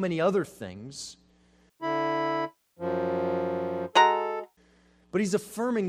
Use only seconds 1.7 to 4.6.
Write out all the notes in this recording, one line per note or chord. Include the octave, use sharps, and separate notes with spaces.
D3 E4 B5
F#2 F3
G#3 F#4 A4 A#5